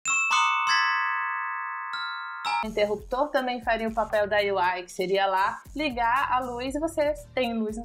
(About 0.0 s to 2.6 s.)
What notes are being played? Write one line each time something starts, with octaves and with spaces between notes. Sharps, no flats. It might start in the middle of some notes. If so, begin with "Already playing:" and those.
C#6 E6 E7
A#5 C6 D6 D#6 F#6 C#7
C6 E6 G#6 A6 B6
F6
G#5 A#5 E6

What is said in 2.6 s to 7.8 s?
interruptor também faria o papel da UI, que seria lá ligar a luz e você tem luz na